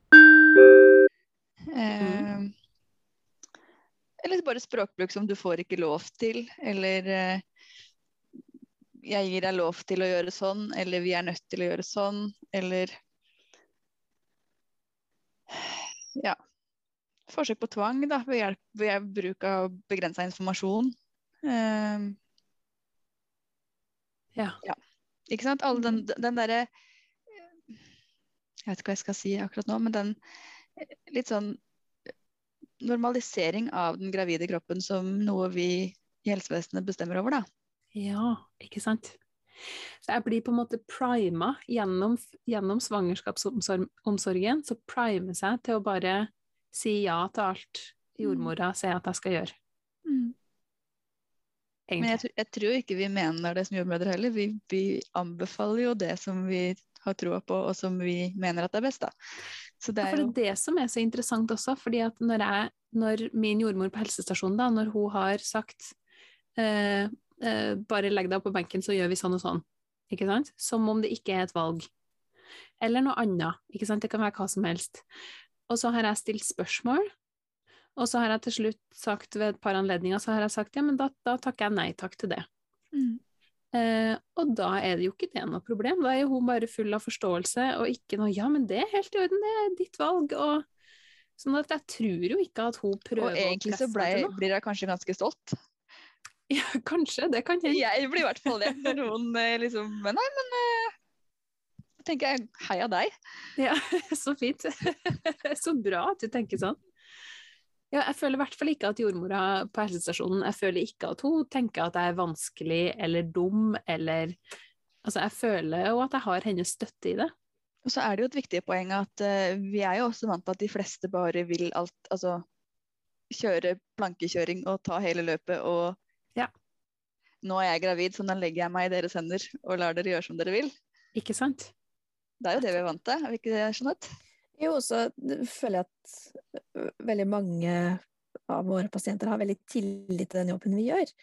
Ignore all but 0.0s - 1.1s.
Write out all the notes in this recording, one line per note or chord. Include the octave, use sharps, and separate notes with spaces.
D#4 G6
G4 C5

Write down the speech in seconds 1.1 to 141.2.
Ehm, Eller bare språkbruk som 'du får ikke lov til', eller eh, 'jeg gir deg lov til å gjøre sånn', eller 'vi er nødt til å gjøre sånn', eller Ja. Forsøk på tvang da, ved, hjelp, ved bruk av begrensa informasjon. Ehm, Ja. Ikke sant? All den, den derre Jeg vet ikke hva jeg skal si akkurat nå, men den eh, litt sånn normalisering av den gravide kroppen som noe vi i helsevesenet bestemmer over, da. Ja, ikke sant? Så jeg blir på en måte prima gjennom, gjennom svangerskapsomsorgen, så primer seg til å bare si ja til alt jordmora sier at jeg skal gjøre, Men jeg, jeg tror ikke vi mener det som jordmødre heller. Vi, vi anbefaler jo det som vi har troa på, og som vi mener at er best, da. Så det Ja, er for det jo er det som er så interessant også, fordi at når, jeg, når min jordmor på helsestasjonen, da, når hun har sagt eh, eh, bare legg deg på benken, så gjør vi sånn og sånn, ikke sant? Som om det ikke er et valg. Eller noe annet, ikke sant? Det kan være hva som helst. Og så har jeg stilt spørsmål, og så har jeg til slutt sagt ved et par anledninger, så har jeg sagt ja, men da, da takker jeg nei takk til det. Mm. Eh, og da er det jo ikke det noe problem, da er hun bare full av forståelse og ikke noe 'ja, men det er helt i orden, det er ditt valg', og sånn at jeg tror jo ikke at hun prøver Og egentlig å så presse ble, meg til noe. blir jeg kanskje ganske stolt. Ja, kanskje, det kan hende. Jeg blir i hvert fall det når noen eh, liksom Men nei, men eh, tenker jeg heia deg. Ja, så fint. så bra at du tenker sånn. Ja, jeg føler i hvert fall ikke at jordmora på helsestasjonen Jeg føler ikke at hun tenker at jeg er vanskelig eller dum eller Altså, jeg føler jo at jeg har hennes støtte i det. Og så er det jo et viktig poeng at uh, vi er jo også vant til at de fleste bare vil alt Altså kjøre plankekjøring og ta hele løpet og Ja. Nå er jeg gravid, så nå legger jeg meg i deres hender og lar dere gjøre som dere vil. Ikke sant? Det er jo det vi er vant til, er vi ikke det, Jeanette? Jo, så føler jeg at veldig mange av våre pasienter har veldig tillit til den jobben vi gjør.